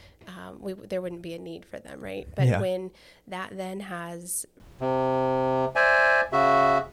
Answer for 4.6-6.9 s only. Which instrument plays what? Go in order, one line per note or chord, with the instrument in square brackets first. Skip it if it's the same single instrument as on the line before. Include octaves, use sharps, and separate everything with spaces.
[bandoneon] C3
C5 D5 E5 G#5
C#3 F#4 E5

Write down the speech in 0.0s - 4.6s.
um, we there wouldn't be a need for them, right? But Yeah. when that then has